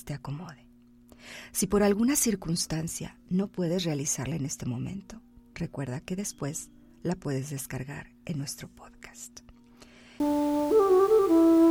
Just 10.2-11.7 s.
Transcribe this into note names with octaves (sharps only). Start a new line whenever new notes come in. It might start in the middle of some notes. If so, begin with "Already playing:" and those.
Already playing: D4
A4
G4
F#4
G4
A4
G4
E4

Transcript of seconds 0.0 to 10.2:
te acomode. Si por alguna circunstancia no puedes realizarla en este momento, recuerda que después la puedes descargar en nuestro podcast.